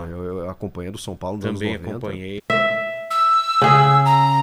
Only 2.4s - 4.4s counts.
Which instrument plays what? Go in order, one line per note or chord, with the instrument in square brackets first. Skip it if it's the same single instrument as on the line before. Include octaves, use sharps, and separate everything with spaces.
[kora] E5
[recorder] E6
[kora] C#3 G#4
[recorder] A#5